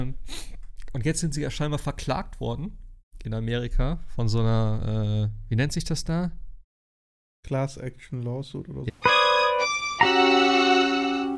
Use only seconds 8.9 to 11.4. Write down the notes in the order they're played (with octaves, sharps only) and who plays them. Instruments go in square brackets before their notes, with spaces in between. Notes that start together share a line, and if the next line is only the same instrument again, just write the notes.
[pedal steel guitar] B4 C5 D5 [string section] D#6 G#6
[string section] D6
[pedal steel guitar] C#4 G4 A#5 [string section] F#4 F#5 E6